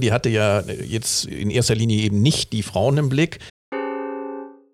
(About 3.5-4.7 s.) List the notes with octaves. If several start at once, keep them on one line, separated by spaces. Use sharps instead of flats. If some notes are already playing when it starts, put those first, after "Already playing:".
C#4 G4 G#4 B4 C5 A5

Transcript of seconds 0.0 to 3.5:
die hatte ja jetzt in erster Linie eben nicht die Frauen im Blick,